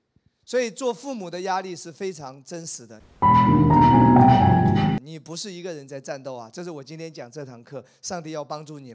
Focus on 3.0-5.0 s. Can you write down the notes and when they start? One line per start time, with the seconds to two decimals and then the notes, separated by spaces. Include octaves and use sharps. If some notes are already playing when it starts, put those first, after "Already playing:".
3.22 E1 B5
3.47 D#2 D3
3.70 B1 A#5
3.92 B2 F#3 A3 C4 G#5
4.16 C2 G5
4.40 C3 F3 G#5
4.64 G#1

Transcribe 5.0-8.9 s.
你不是一个人在战斗啊！这是我今天讲这堂课，上帝要帮助你。